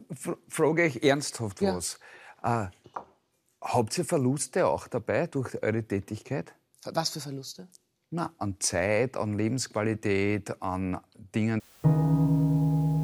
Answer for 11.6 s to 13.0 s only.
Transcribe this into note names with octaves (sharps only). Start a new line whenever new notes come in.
C#2 D#3 E3 D#5